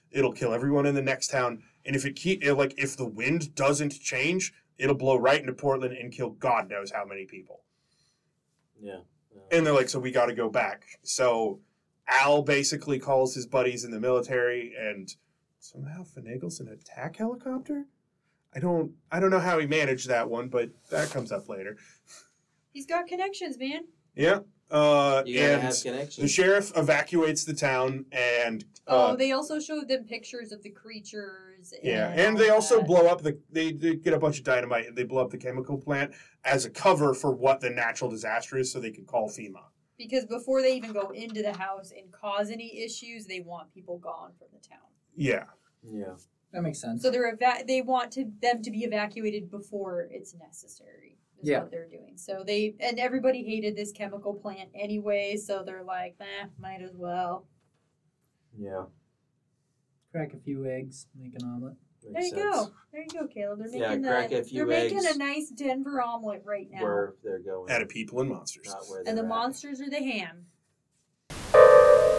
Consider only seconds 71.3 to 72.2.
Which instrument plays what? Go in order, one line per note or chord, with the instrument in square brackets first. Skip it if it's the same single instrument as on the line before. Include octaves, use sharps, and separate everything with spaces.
[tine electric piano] A4 B4 C5 D5 D#5